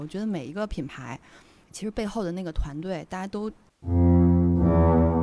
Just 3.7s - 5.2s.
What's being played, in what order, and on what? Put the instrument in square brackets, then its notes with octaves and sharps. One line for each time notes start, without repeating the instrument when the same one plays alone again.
[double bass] F2
E2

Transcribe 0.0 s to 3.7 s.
我觉得每一个品牌，其实背后的那个团队，大家都